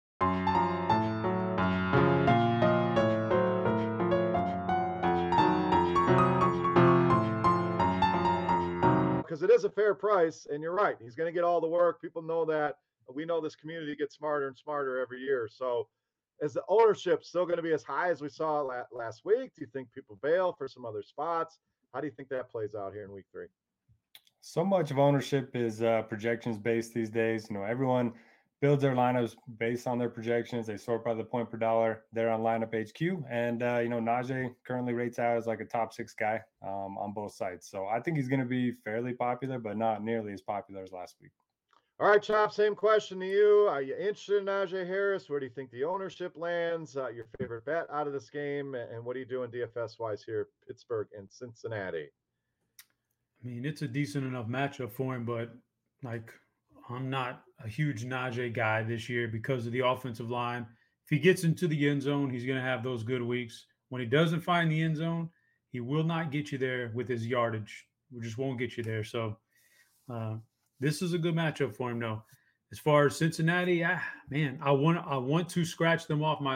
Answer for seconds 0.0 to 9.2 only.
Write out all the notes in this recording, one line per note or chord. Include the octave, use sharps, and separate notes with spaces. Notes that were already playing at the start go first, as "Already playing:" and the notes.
F#2 C6
A5
F3 A#5
A2 A5
F#3
F#2
C#3 F3
A#2 F5
F3 D#5
A2 C#5
F#3 C5
A2 A#4
F3
C#5
F#2 F5
F3 F#5
F2 F#5
A#5
D#3 F#3 A5
F2 A#5
C#6
C3 F#3
D#6
F2 C#6
C#6
C3 F3
C#6
A2 C6
F3 C6
F#2 A#5
A5
F3
A#5
F2 A#5
C3 D#3 F#3 A#5